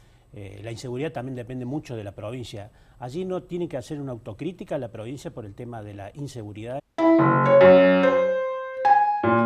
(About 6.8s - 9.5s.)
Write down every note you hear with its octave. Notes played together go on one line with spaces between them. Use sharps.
E4
F#1
C#5
F#2
C5
G#5
A#2